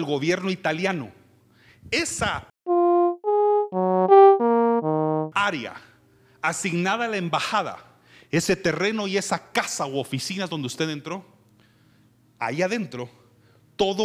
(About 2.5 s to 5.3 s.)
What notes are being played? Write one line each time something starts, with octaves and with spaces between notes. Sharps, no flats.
F4
G#4
F#3
G4
A#3
D#3